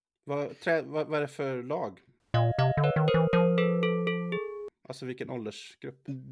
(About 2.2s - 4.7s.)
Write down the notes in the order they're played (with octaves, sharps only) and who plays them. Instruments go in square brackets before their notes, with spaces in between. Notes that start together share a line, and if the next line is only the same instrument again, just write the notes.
[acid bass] A#2 [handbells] D#5 F5
[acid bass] C3 [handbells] D#5 F5
[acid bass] D3
[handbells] B4 C#5
[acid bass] D#3
[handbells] A#4 C5
[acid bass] E3
[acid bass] F3 [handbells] A#4 C5
[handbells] A4 B4
A4
A4
G#4